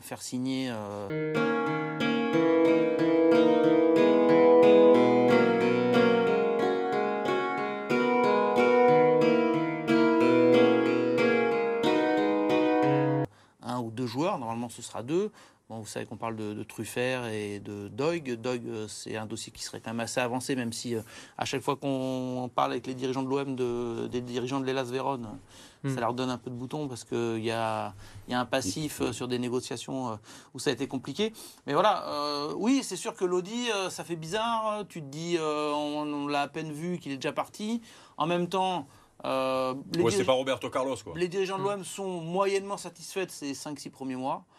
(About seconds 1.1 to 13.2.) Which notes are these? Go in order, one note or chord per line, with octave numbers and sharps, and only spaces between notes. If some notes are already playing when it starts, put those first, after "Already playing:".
Already playing: D#3
A#3 C#4
D#3
A#3 C#4
E3
A#3 D#4
E3
A#3 D#4
E3
G#3 B3
E3
G#3 B3
B2
F#3 A#3 C#4
B2
F#3 A#3 C#4
G#3
C#4 F#4
G#3
C#4 F#4
G#3
B3 F#4 A#4
G#3
B3 F#4 A#4
D#3
A#3 E4 A#4
D#3
A#3 E4 A#4
B2
A#3 C#4 G#4
B2
A#3 C#4 G#4
G#3
D#4 F#4 B4
G#3
D#4 F#4 B4
C#3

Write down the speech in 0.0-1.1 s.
faire signer